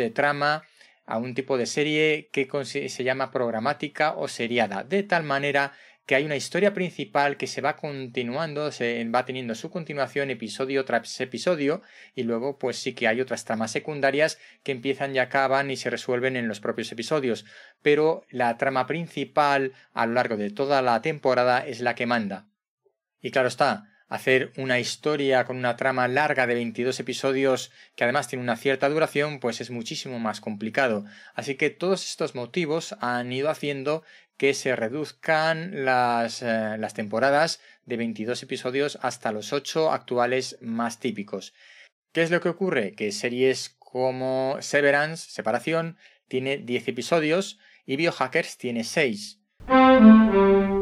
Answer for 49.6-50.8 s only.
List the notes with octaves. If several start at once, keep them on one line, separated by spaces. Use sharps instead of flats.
C4
A3
G3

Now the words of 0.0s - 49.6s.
de trama a un tipo de serie que se llama programática o seriada, de tal manera que hay una historia principal que se va continuando, se va teniendo su continuación episodio tras episodio y luego pues sí que hay otras tramas secundarias que empiezan y acaban y se resuelven en los propios episodios, pero la trama principal a lo largo de toda la temporada es la que manda. Y claro está, hacer una historia con una trama larga de 22 episodios que además tiene una cierta duración, pues es muchísimo más complicado. Así que todos estos motivos han ido haciendo que se reduzcan las, eh, las temporadas de 22 episodios hasta los 8 actuales más típicos. ¿Qué es lo que ocurre? Que series como Severance, Separación, tiene 10 episodios y Biohackers tiene 6